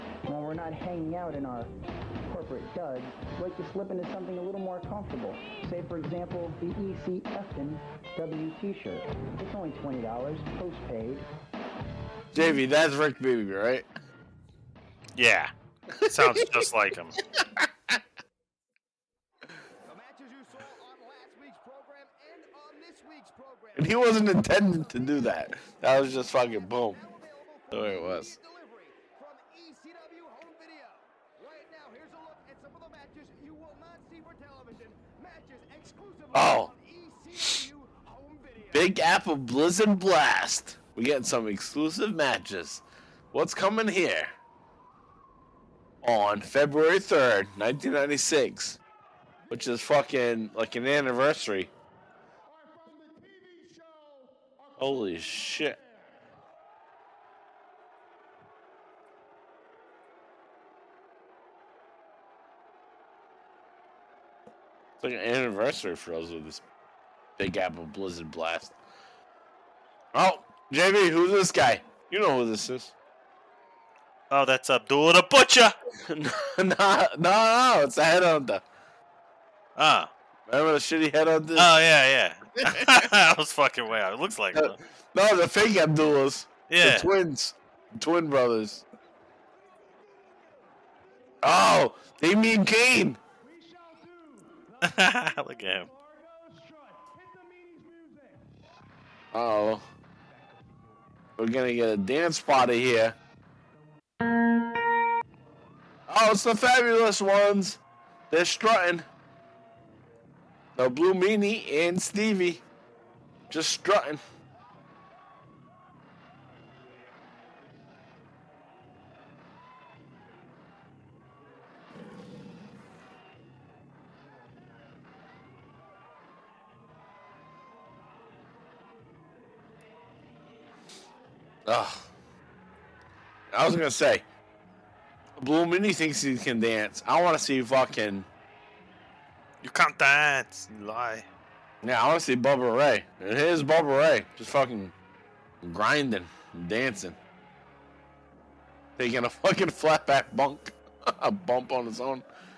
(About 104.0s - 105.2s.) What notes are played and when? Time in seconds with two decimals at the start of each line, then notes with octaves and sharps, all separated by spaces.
104.21 A#3
104.75 A#4